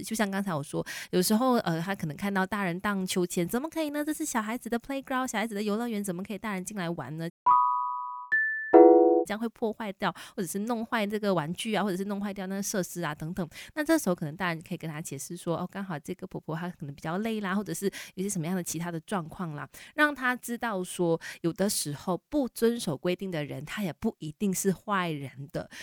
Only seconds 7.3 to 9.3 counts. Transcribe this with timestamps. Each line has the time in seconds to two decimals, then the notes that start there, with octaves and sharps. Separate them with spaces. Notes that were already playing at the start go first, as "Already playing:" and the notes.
7.46 B5 C#6 D#6
8.32 A6
8.73 E4 F4 G#4 B4 E5 F#5